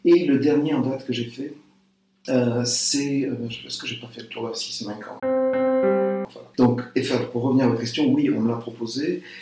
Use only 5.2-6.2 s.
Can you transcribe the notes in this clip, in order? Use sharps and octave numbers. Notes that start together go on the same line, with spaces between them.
C4
C4
G3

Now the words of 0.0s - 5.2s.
Et le dernier en date que j'ai fait, euh, c'est euh, parce que j'ai pas fait le tour là si c'est Minecraft.